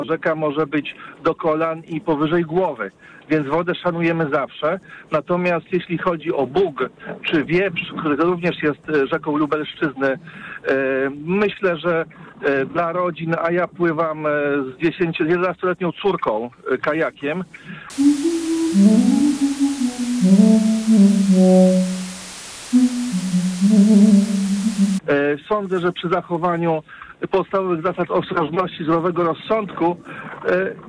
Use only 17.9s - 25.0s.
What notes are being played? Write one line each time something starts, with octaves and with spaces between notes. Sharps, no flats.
C#4
D4
E4
E4
G3
A3
B3
C#4
D4
C#4
C#4
B3
F#3
G3
A3
A3
G3
F#3
B3
F#3
F#3
G3
A3
G3
A3
G3
A3
G3
G3
A3
G3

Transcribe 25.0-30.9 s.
sądzę, że przy zachowaniu podstawowych zasad ostrożności, zdrowego rozsądku e,